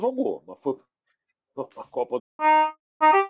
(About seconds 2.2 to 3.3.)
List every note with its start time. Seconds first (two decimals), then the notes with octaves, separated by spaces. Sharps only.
2.41 D#4
3.02 D#4
3.13 G4